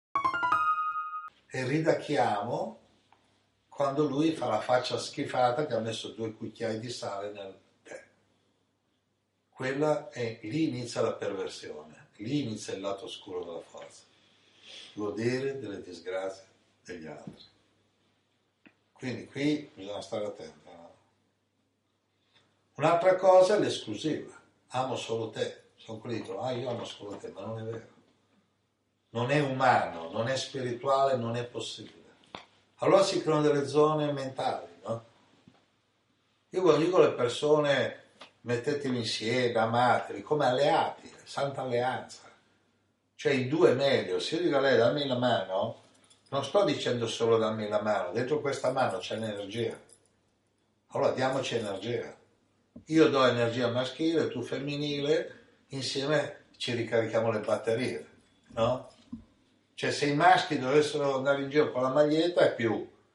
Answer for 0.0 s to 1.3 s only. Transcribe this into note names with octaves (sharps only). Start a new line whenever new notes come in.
C#6
C6
F6
B5
D#6